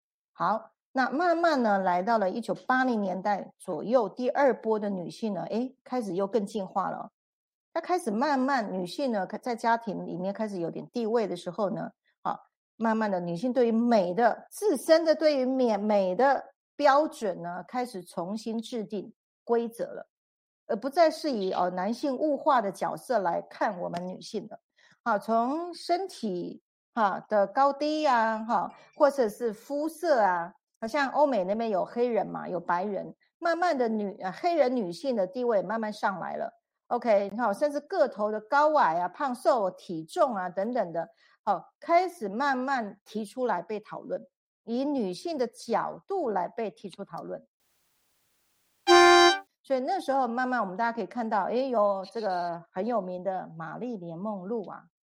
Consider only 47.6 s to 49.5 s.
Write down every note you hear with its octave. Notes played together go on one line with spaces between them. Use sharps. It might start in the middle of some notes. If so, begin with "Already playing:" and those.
D4 F4 G4 G5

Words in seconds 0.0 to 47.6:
好，那慢慢呢，来到了一九八零年代左右，第二波的女性呢，诶，开始又更进化了。她开始慢慢女性呢，在家庭里面开始有点地位的时候呢。慢慢的，女性对于美的自身的对于美美的标准呢，开始重新制定规则了，而不再是以哦男性物化的角色来看我们女性的。好，从身体哈的高低呀，哈，或者是肤色啊，好像欧美那边有黑人嘛，有白人，慢慢的女黑人女性的地位慢慢上来了。OK，好，甚至个头的高矮啊、胖瘦、体重啊等等的，哦，开始慢慢提出来被讨论，以女性的角度来被提出讨论。